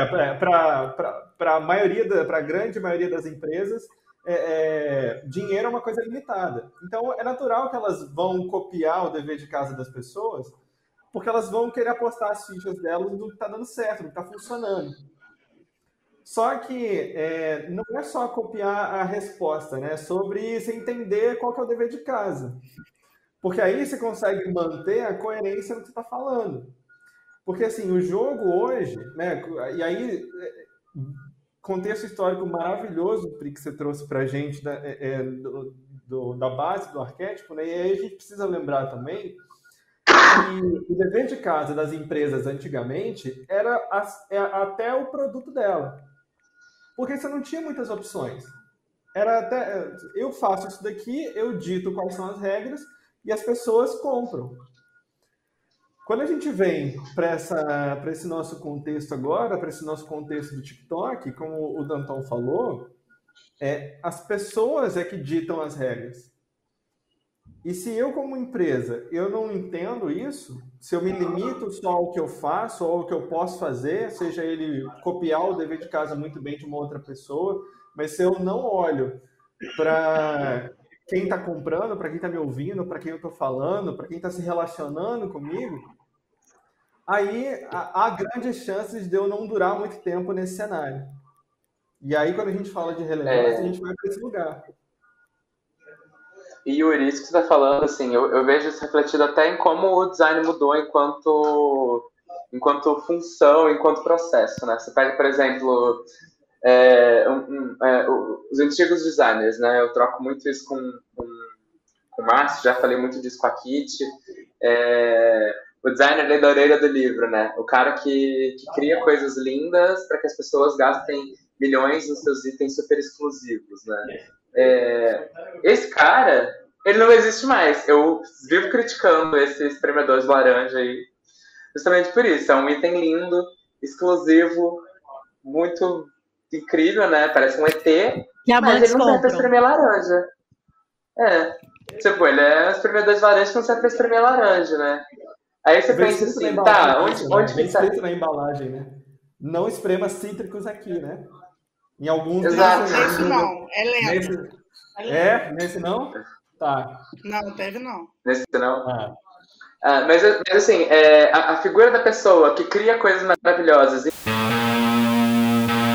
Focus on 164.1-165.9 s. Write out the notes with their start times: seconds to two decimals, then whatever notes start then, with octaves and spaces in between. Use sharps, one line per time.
164.27 A2
164.50 A#2
165.68 A#2